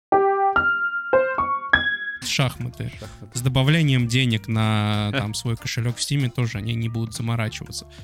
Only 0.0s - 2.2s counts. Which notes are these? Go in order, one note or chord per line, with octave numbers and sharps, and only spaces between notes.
G4
F6
C5
C#6
G#6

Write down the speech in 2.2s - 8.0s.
шахматы. С добавлением денег на там свой кошелек в Стиме тоже они не будут заморачиваться.